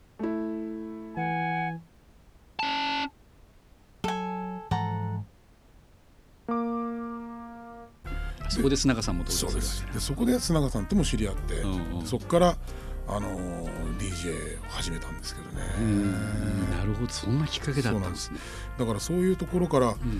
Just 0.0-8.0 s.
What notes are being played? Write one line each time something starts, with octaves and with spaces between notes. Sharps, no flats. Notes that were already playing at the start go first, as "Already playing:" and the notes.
A3 E4
E3 F#5 G#5
C#4 A5
F#3 A4 G#5
G#2 E3 F3 A4 F#5 A#5
A#3 D6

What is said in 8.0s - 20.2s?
そこで砂川さんも登場そうです。するでそこで須永さんとも知り合って、うんうん。そこからあの DJ を始めたんですけどね、うん。なるほど。そんなきっかけだったんですね。だからそういうところから、